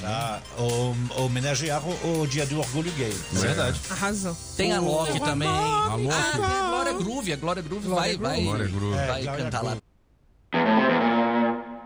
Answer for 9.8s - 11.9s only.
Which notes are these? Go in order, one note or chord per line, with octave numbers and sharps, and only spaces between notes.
E2
A2
C3
E2
A#2